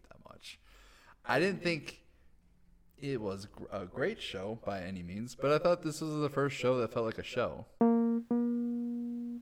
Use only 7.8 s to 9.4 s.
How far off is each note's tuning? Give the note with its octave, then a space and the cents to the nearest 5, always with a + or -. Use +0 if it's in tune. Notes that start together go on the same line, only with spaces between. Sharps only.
A#3 -10
A#3 +40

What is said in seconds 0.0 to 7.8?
that much. I didn't think it was a great show by any means, but I thought this was the first show that felt like a show.